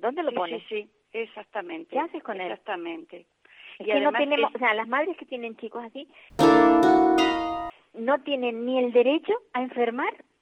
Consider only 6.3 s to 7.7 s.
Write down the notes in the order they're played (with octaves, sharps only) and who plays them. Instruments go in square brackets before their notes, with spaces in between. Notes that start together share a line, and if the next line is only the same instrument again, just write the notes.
[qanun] A#3 D4 E4 A4
F#4
D#5 F5 A#5 B5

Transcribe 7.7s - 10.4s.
no tienen ni el derecho a enfermar.